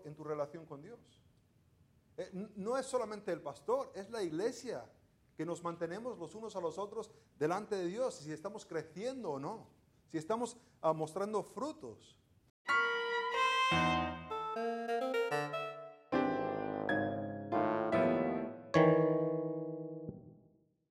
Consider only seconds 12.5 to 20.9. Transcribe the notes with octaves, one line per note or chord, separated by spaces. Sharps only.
A#4 B5 C#6 F6 B6
C5 C6
E2 D#4
A4
A#3
A#3
C4
A#4
D3
E5
G#1 E3 C4 D4 G4
G#2 C#3 G#6
A2 D#3 F4
D#2 A2 F3 A3 B3 D5 E5
D#3 E3 C#5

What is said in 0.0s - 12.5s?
en tu relación con Dios? Eh, no es solamente el pastor, es la iglesia que nos mantenemos los unos a los otros delante de Dios, si estamos creciendo o no si estamos ah, mostrando frutos.